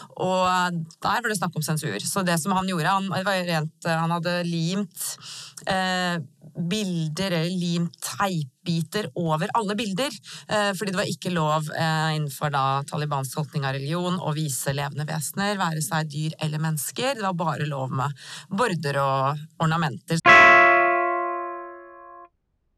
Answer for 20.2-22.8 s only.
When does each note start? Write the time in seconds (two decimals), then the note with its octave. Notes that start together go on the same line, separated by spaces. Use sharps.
20.26 F4 C#5 E5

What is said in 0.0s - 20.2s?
og der var det snakk om sensur. Så det som han gjorde, han, rent, han hadde limt eh, bilder eller limt teipbiter over alle bilder, eh, fordi det var ikke lov eh, innenfor da Talibans tolkning av religion å vise levende vesener, være seg dyr eller mennesker. Det var bare lov med border og ornamenter.